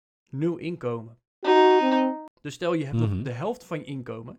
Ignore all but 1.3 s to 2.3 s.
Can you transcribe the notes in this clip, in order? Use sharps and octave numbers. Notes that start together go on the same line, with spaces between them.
D#4 F#4
C4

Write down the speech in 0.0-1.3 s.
nul inkomen.